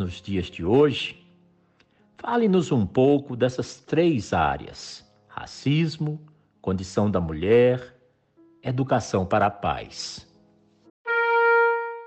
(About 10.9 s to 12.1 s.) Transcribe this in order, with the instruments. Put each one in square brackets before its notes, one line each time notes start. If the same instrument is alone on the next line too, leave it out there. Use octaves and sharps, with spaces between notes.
[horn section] A#4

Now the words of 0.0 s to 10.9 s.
nos dias de hoje? Fale-nos um pouco dessas três áreas racismo, condição da mulher, educação para a paz.